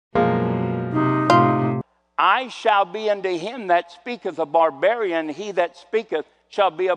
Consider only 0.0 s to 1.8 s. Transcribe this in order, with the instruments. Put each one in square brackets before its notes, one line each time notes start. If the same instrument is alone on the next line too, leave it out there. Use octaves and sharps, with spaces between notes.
[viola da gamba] F#2 B2 [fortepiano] F3 G#3 A#3
[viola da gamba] C3 [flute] D#4
[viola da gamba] A2 C3 [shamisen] F4